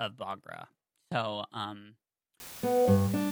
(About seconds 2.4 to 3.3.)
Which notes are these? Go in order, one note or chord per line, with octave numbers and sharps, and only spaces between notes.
B3
G2
D4